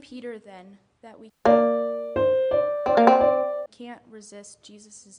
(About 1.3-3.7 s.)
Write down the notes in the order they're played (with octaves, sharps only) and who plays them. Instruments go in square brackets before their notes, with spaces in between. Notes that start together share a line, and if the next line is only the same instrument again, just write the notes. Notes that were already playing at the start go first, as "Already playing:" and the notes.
[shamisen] A#3 [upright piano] D5
[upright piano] C5
D5
[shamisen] C4 [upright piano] D5
[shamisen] A#3
C4
[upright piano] D5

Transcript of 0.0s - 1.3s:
Peter then that we